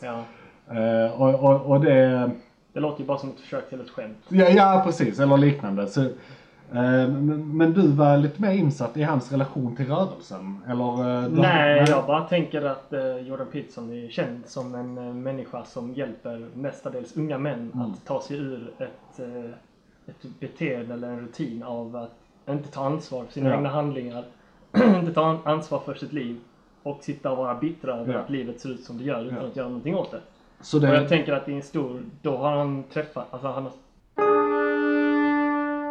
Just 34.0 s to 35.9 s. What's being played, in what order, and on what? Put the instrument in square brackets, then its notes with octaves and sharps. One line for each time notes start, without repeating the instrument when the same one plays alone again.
[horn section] D4 [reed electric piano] G#4 D#6